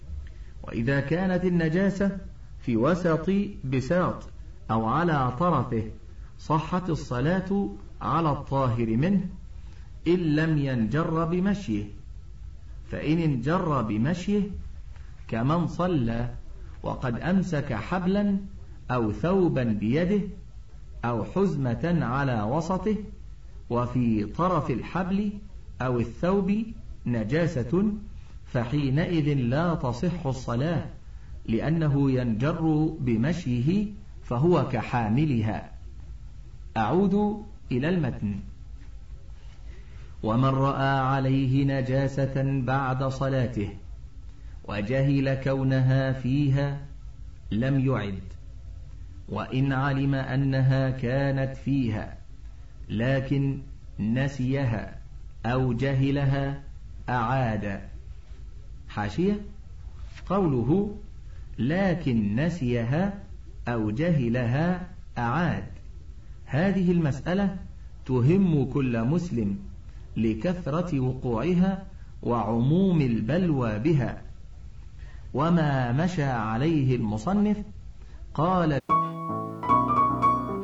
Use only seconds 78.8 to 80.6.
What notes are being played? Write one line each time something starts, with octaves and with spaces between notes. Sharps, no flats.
E3 C#6
A2
B5
B1 C#6
D6
C#6
B1
C#6
G3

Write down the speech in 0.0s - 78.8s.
وإذا كانت النجاسة في وسط بساط أو على طرفه صحت الصلاة على الطاهر منه إن لم ينجر بمشيه. فإن انجر بمشيه كمن صلى وقد أمسك حبلا أو ثوبا بيده أو حزمة على وسطه وفي طرف الحبل أو الثوب نجاسة فحينئذ لا تصح الصلاة لأنه ينجر بمشيه فهو كحاملها. أعود إلى المتن. ومن رأى عليه نجاسة بعد صلاته وجهل كونها فيها لم يعد. وإن علم أنها كانت فيها لكن نسيها أو جهلها أعاد. حاشية؟ قوله لكن نسيها أو جهلها أعاد. هذه المسألة تهم كل مسلم لكثرة وقوعها وعموم البلوى بها. وما مشى عليه المصنف قال